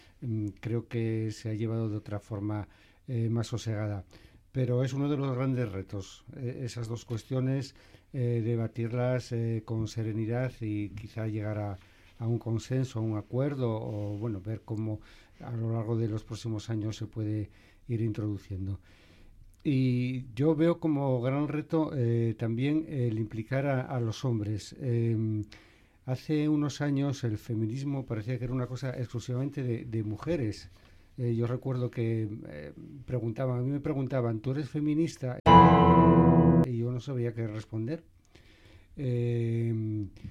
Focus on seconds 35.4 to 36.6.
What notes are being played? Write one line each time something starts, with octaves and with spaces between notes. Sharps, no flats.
F1 E2 A4 B5 C6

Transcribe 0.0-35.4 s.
mm, creo que se ha llevado de otra forma eh, más sosegada. Pero es uno de los grandes retos, eh, esas dos cuestiones, debatirlas con serenidad y quizá llegar a, a un consenso, a un acuerdo o bueno, ver cómo a lo largo de los próximos años se puede ir introduciendo. Y yo veo como gran reto eh, también el implicar a, los hombres. Eh, hace unos años el feminismo parecía que era una cosa exclusivamente de, mujeres. Eh, yo recuerdo que eh, preguntaban, a mí me preguntaban, ¿tú eres feminista?